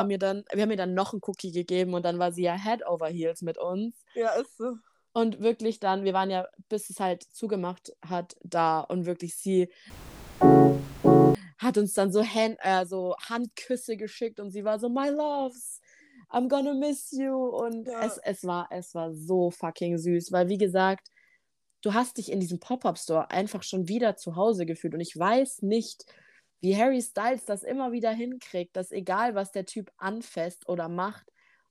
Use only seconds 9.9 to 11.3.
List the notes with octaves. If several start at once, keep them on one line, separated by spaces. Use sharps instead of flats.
C#3 E3 A3 C#4 F#4
C#3 E3 A3 C#4 F#4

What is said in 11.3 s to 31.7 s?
hat uns dann so, Hand, äh, so Handküsse geschickt und sie war so, my loves, I'm gonna miss you. Und Ja. es, es, war, es war so fucking süß, weil wie gesagt, du hast dich in diesem Pop-Up-Store einfach schon wieder zu Hause gefühlt und ich weiß nicht, wie Harry Styles das immer wieder hinkriegt, dass egal, was der Typ anfasst oder macht,